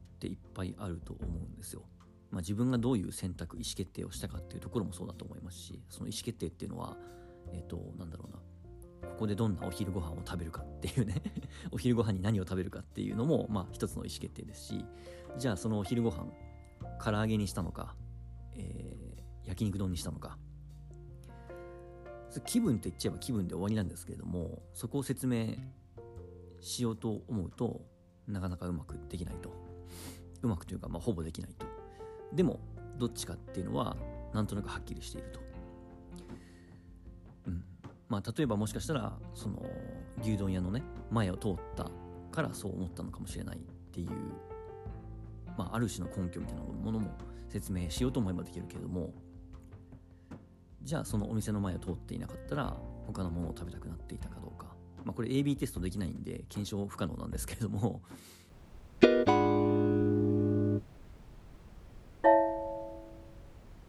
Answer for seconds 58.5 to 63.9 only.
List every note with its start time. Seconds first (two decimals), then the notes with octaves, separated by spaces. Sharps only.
59.03 B3 F4 G4 A#4 B4 D#5
59.27 G#2 D4 F4 G#4 F#5 B5
62.24 E4 C#5 E5 F5 A5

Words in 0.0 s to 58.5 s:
ていっぱいあると思うんですよ。まあ、自分がどういう選択意思決定をしたかっていうところもそうだと思いますしその意思決定っていうのはえっ、ー、となんだろうな。ここでどんなお昼ご飯を食べるかっていうね。お昼ご飯に何を食べるかっていうのもまあ一つの意思決定ですしじゃあそのお昼ご飯唐揚げにしたのか、えー、焼肉丼にしたのか。気分って言っちゃえば気分で終わりなんですけれどもそこを説明しようと思うとなかなかうまくできないと。うまくというか、まあ、ほぼできないと。でもどっちかっていうのはなんとなくはっきりしていると。うんまあ、例えばもしかしたらその牛丼屋のね前を通ったからそう思ったのかもしれないっていう、まあ、ある種の根拠みたいなものも説明しようと思えばできるけれども じゃあそのお店の前を通っていなかったら他のものを食べたくなっていたかどうか、まあ、これ AB テストできないんで検証不可能なんですけれども